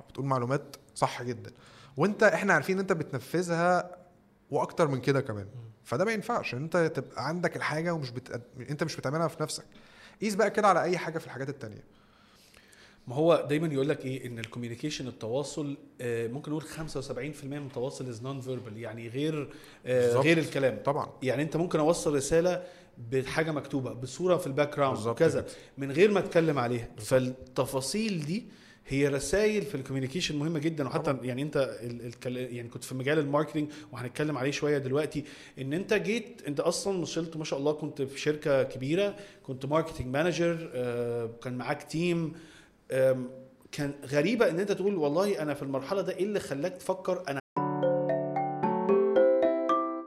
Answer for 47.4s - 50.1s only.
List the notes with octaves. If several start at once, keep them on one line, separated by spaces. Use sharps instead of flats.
D3 F#3 B5
C5
E5
G5
F#3 A3 A5
A3 C4 G4
C4 E4 C5
C4 E4 E5
C4 E4 D6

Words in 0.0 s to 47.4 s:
بتقول معلومات صح جدا وأنت إحنا عارفين إن أنت بتنفذها وأكتر من كده كمان. فده ما ينفعش أنت تبقى عندك الحاجة ومش بت... أنت مش بتعملها في نفسك. قيس بقى كده على أي حاجة في الحاجات التانية. ما هو دايما يقول لك إيه؟ إن ال communication التواصل آه، ممكن نقول 75% من التواصل is non-verbal يعني غير آه، بالظبط. غير الكلام. طبعا. يعني أنت ممكن أوصل رسالة بحاجة مكتوبة بصورة في ال background وكذا. من غير ما أتكلم عليها. فالتفاصيل دي هي رسائل في ال communication مهمة جدا. وحتى طبعا. يعني أنت ال ال يعني كنت في مجال ال marketing وهنتكلم عليه شوية دلوقتي إن أنت جيت أنت أصلا وصلت ما شاء الله كنت في شركة كبيرة كنت marketing manager آه كان معاك team كان غريبة إن أنت تقول والله أنا في المرحلة ده إيه اللي خلاك تفكر أنا